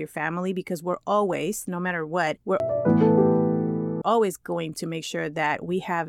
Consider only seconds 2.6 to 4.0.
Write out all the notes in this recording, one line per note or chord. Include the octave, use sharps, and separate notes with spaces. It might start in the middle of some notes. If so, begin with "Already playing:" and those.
Already playing: B2 E5
D5
A2 E3 B3 B4
A4
G4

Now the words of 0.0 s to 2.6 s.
your family because we're always, no matter what, we're